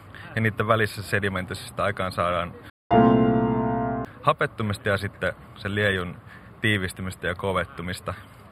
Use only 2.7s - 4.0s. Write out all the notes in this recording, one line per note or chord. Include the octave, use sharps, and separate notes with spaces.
C2 A#2 A3 C4 F5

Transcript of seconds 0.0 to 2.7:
ja niiden välissä sedimentisistä aikaan saadaan